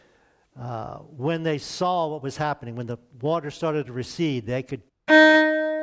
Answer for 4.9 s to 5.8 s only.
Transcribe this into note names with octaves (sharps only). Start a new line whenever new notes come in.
D#4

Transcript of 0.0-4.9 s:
Uh, when they saw what was happening, when the water started to recede, they could